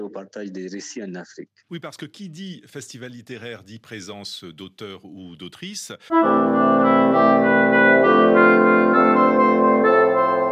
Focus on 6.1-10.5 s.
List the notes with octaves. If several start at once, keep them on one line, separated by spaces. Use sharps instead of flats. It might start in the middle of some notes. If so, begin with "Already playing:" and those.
E4
C2 C3 E3 A3 C4 D4
D4
D4
E4
C2 C3 E3 A3 C4 G4
B4
B4
G2 D3 F3 A3 C4 G4
F4
F4
G2 D3 F3 A3 C4 A4
C5
C5
C5
A2 F3 C4 A4
C5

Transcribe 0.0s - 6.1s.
au partage des récits en Afrique. Oui, parce que qui dit festival littéraire dit présence d'auteurs ou d'autrices,